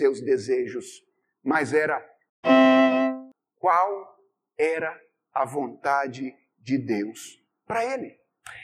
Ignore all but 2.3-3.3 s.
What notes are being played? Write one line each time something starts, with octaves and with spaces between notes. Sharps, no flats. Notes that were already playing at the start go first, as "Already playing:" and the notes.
C4 E5